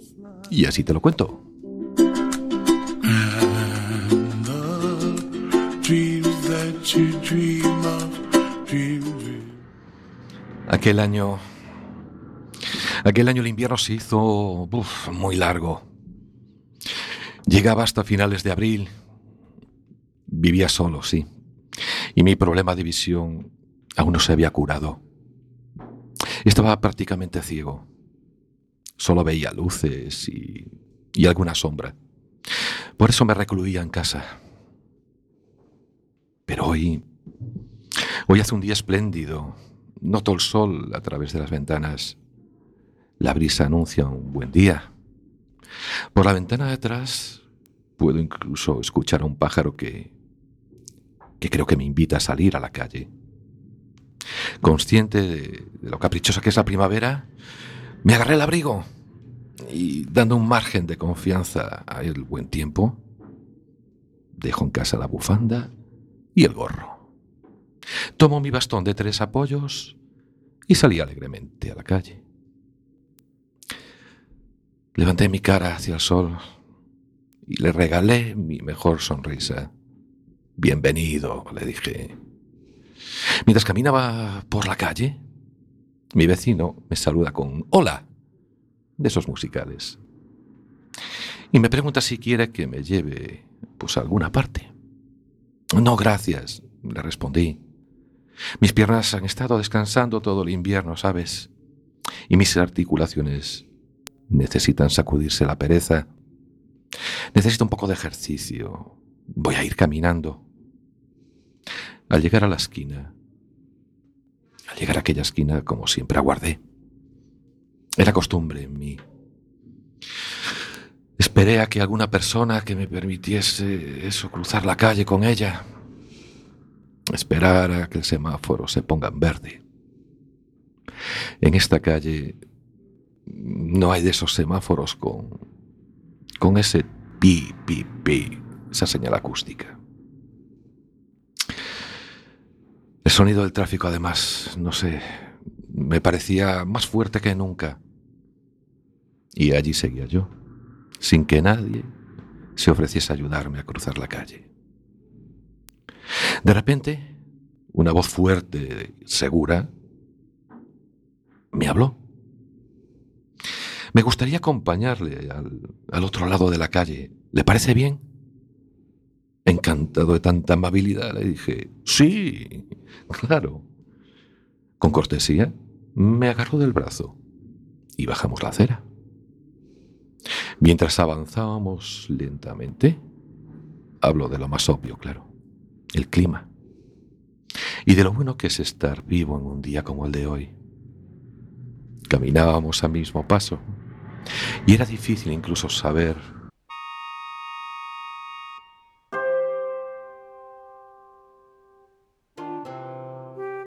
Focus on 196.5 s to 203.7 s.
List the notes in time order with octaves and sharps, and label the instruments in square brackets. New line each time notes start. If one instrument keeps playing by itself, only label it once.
[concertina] A#5 C#6 D#6
[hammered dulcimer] G4 C5
[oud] D#3 F4 [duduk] D4
[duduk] C3 [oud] E3 C4
[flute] G4